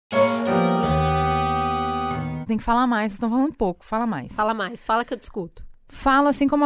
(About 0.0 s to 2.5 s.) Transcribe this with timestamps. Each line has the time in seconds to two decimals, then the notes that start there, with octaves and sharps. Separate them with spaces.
0.12 A#3 E4 G#4 A#4 C#5
0.47 F3 G3 B3 G4 A#4 D#6 F#6
0.83 D#2 B3
2.11 D#3